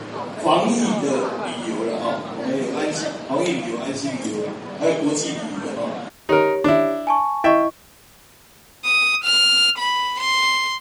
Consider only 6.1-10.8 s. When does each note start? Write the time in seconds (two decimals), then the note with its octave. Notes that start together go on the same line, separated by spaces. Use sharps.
6.29 D#4 G4 A#4 C#5
6.64 D4 E4
7.07 G#5 A5 C#6
7.44 E4 D#5 E5 G5 C#6
8.85 D#6
9.25 F6
9.79 B5
10.21 C6